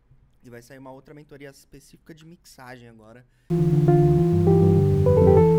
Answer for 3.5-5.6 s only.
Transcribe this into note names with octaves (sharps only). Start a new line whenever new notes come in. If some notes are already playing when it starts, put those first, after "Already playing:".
Already playing: E3 F4
D3
D3
D3 F4
D2
E3
G2
E3 G4
G2
D3
F2
F2 B4
F2 A4
G4
E3 A4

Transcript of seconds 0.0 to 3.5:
E vai sair uma outra mentoria específica de mixagem agora,